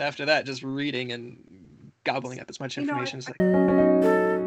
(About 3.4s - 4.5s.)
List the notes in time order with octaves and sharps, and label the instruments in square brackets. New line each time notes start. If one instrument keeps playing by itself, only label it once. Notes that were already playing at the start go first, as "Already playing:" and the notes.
Already playing: [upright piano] F#3 [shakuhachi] D#5
[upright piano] C#4
C#4
D#4
[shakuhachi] A4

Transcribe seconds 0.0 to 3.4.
After that, just reading and gobbling up as much You know, I- information as I